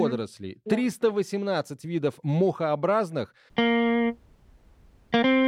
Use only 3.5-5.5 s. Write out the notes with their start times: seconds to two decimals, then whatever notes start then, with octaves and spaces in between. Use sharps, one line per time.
3.58 A#3
5.14 A#3
5.24 C4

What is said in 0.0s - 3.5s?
водорослей, 318 видов мохообразных,